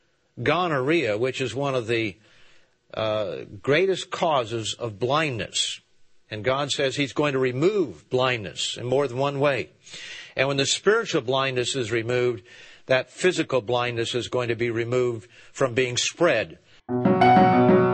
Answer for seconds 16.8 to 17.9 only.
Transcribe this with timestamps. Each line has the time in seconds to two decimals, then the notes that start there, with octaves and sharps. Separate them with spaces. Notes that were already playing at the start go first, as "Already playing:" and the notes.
16.89 B2
17.05 F#3
17.20 B2 F#5
17.36 F#3
17.52 B2
17.69 F#3